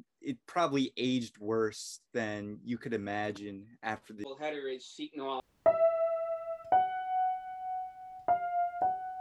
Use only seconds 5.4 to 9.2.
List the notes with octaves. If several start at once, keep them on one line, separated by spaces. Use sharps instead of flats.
E5
F#5
F5
F#5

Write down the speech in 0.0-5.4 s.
it probably aged worse than you could imagine after the Well, header is Seton Hall